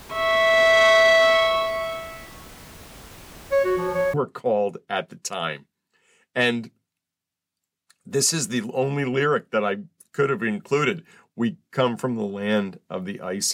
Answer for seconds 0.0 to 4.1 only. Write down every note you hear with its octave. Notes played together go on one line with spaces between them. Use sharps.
E5 C#6
C#5
F#4
F3
C#5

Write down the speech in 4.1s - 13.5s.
were called at the time. And this is the only lyric that I could have included. We come from the land of the ice